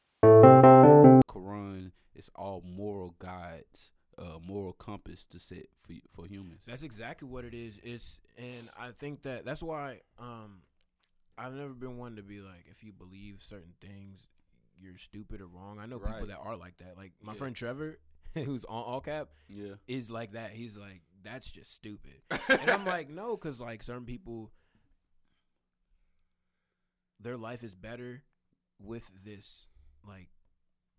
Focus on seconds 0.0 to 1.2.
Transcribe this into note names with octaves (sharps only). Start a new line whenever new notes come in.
A2 A3
C3 C4
C3 C4
D3 D4
C3 C4